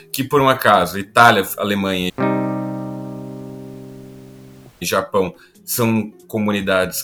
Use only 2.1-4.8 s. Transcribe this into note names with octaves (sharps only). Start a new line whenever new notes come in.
C3 G3 D#4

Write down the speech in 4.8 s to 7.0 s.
e Japão são comunidades